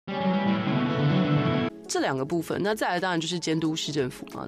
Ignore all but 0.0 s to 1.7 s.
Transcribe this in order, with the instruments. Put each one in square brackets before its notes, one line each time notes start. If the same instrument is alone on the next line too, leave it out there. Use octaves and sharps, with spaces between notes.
[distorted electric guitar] G3 [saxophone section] C#4
[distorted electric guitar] F#3
[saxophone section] E3
[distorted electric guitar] G3
[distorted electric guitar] A2 [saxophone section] E4
[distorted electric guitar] A2
[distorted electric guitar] C#3 [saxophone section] A3
[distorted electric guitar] B2
[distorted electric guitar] C#3 [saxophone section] E3
[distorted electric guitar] D3
[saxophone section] E3
[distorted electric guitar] F#3
[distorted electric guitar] D3 [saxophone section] A3
[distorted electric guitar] B2
[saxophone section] E4
[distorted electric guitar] B2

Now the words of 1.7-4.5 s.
这两个部分，那再来当然就是监督市政府嘛。